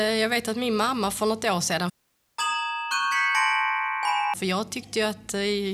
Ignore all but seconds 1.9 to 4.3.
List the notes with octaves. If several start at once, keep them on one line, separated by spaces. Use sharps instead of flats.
A#5 D#6 G#6 E7 F#7
C#6 F#6 G6 D#7
G6 G#6 B6 C#7 F#7
A5 C6 A#6 D7
G#5 B5 E7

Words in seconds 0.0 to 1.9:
jag vet att min mamma för något år sedan,